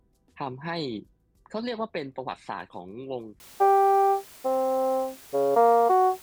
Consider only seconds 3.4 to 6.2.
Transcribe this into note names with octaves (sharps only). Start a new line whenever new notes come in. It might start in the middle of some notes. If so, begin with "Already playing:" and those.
G4
C4
C#3
A#3
F#4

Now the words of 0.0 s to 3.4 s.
ทำให้เขาเรียกว่าเป็นประวัติศาสตร์ของวง